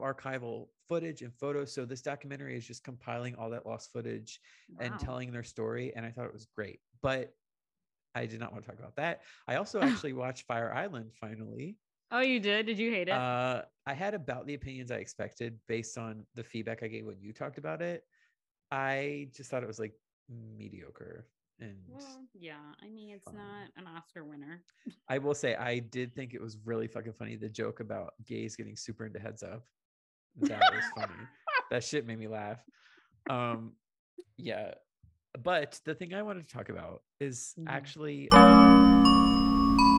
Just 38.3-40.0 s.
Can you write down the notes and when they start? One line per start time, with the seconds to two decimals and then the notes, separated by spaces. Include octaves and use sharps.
38.31 F#3 A3 C#4 D6
39.05 C#6
39.79 B5